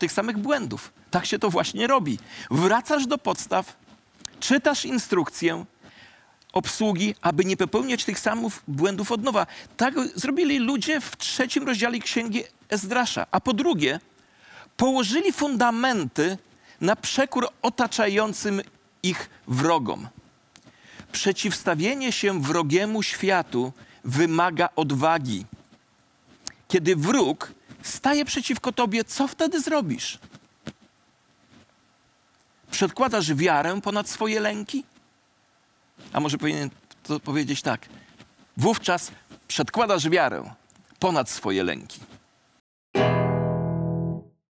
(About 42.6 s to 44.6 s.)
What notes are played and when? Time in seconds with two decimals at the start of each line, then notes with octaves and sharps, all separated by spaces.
42.95 E2 B2 G#3 G4